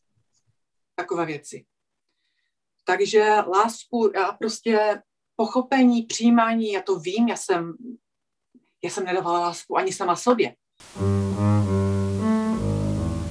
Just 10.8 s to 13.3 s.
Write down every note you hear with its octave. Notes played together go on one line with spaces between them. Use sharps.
G2
G#2
G2
A3
G#1
E2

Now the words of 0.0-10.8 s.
Takové věci. Takže lásku, já prostě pochopení, přijímání, já to vím, já jsem, já jsem nedávala lásku ani sama sobě.